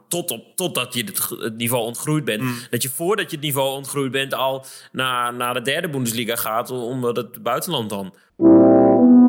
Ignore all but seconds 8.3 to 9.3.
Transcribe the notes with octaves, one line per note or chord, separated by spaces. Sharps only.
A#2 G3 C4 E4
B3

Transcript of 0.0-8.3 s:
Tot op, totdat je het, het niveau ontgroeid bent. Mm. Dat je voordat je het niveau ontgroeid bent al naar, naar de derde Bundesliga gaat. Omdat het buitenland dan